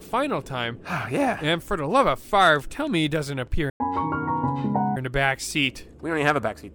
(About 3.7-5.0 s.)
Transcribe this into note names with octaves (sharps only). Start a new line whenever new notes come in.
F#2 G#5 B5
A#5 C#6
D#3
C#6 F6
B3
A#5 C#6
C#3 G#5 B5
G#3
F#5 A#5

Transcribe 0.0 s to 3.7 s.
final time, Oh, yeah. and for the love of Favre, tell me he doesn't appear